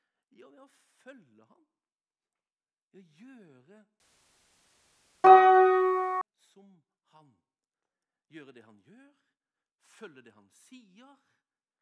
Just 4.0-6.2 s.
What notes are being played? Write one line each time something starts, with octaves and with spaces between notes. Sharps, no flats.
F#4 D#6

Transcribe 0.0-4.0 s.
Ja, ved å følge ham. Å gjøre